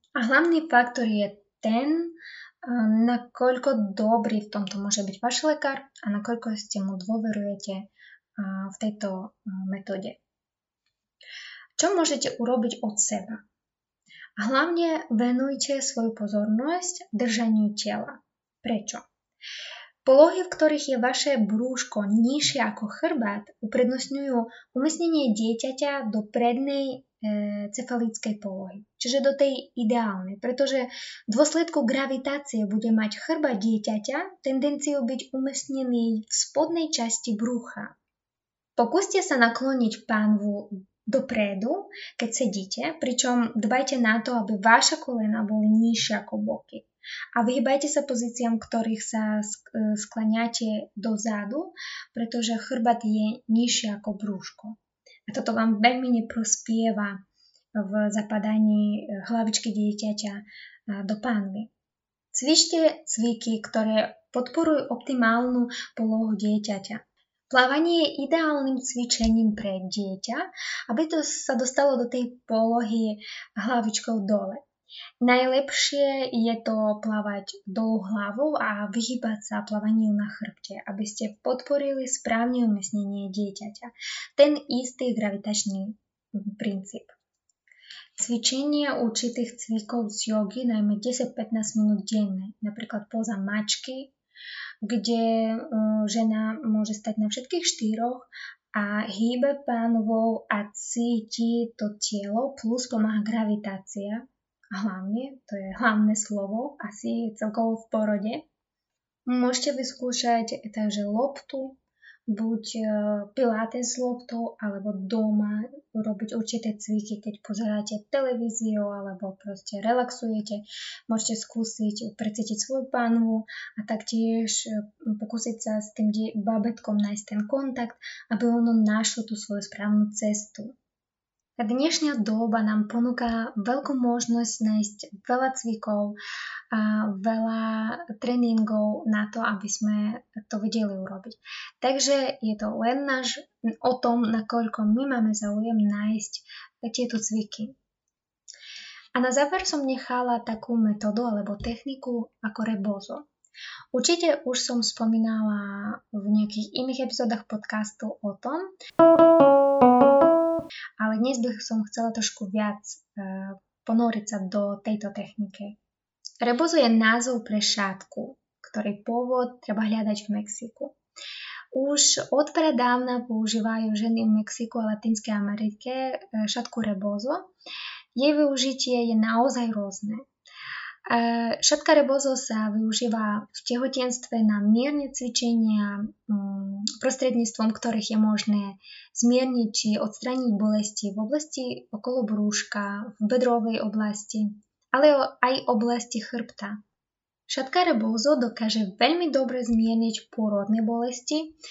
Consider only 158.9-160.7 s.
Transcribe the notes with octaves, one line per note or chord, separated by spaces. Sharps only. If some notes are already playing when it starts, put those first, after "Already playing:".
E4
E4
C#4
B3
C#4
E4